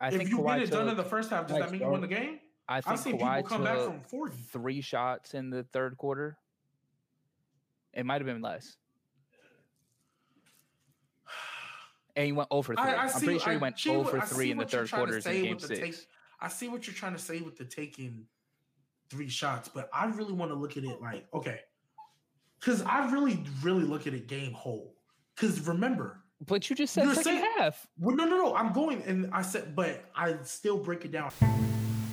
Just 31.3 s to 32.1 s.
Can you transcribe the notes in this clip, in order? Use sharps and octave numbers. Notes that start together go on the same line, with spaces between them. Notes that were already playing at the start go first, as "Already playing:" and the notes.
A2 C3 A3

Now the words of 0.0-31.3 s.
I if think you Kawhi get it done in the first half, does that mean you won the game? I think I've seen Kawhi people come back from 40. three shots in the third quarter. It might have been less. And he went over three. I, am pretty sure he went over three in the third quarter in game six. Take, I see what you're trying to say with the taking three shots, but I really want to look at it like okay, because I really, really look at it game whole. Because remember, but you just said You're second saying- half. well, no, no, no, I'm going, and I said, but I still break it down